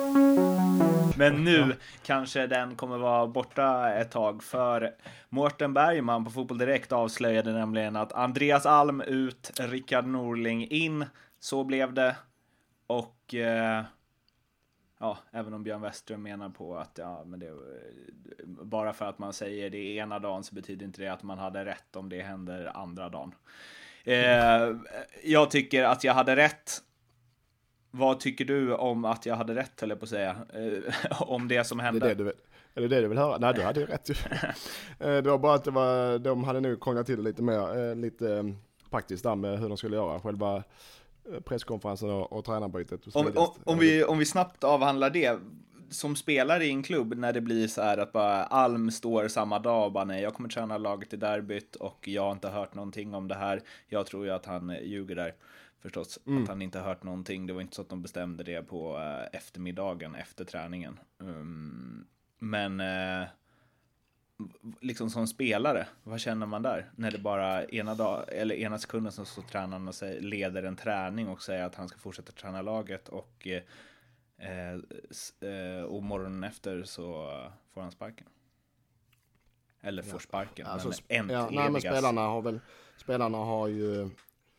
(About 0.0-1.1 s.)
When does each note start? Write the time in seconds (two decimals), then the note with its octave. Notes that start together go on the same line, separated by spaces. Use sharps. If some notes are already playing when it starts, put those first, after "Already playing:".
Already playing: C#4
0.15 C#4
0.37 F#3
0.58 F#3
0.80 E3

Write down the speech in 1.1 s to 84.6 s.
Men nu ja. kanske den kommer vara borta ett tag. För Mårten Bergman på Fotboll Direkt avslöjade nämligen att Andreas Alm ut, Rickard Norling in. Så blev det. Och eh, ja, även om Björn Westström menar på att ja, men det, bara för att man säger det ena dagen så betyder inte det att man hade rätt om det händer andra dagen. Eh, jag tycker att jag hade rätt. Vad tycker du om att jag hade rätt, eller på att säga? Eh, om det som hände. Det är det, du, är det det du vill höra? Nej, du hade ju rätt ju. eh, det var bara att det var, de hade nu krånglat till det lite mer, eh, lite eh, praktiskt där med hur de skulle göra. Själva presskonferensen och, och tränarbytet. Om, om, om, vi, om vi snabbt avhandlar det. Som spelare i en klubb när det blir så här att bara Alm står samma dag och bara nej, jag kommer träna laget i derbyt och jag har inte hört någonting om det här. Jag tror ju att han ljuger där förstås. Mm. Att han inte hört någonting. Det var inte så att de bestämde det på uh, eftermiddagen efter träningen. Um, men uh, liksom som spelare, vad känner man där? När det bara ena, dag, eller ena sekunden så står tränaren och säger, leder en träning och säger att han ska fortsätta träna laget och, eh, eh, och morgonen efter så får han sparken. Eller får sparken, alltså, men ja, nej, men spelarna har väl, spelarna har ju